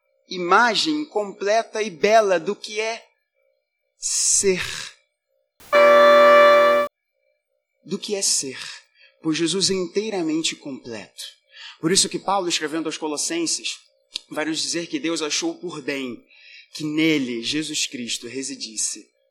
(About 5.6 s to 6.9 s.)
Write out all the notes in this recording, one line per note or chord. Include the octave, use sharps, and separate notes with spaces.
E2 B2 D5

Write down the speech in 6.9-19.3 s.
Do que é ser. Por Jesus é inteiramente completo. Por isso que Paulo, escrevendo aos Colossenses, vai nos dizer que Deus achou por bem que nele, Jesus Cristo, residisse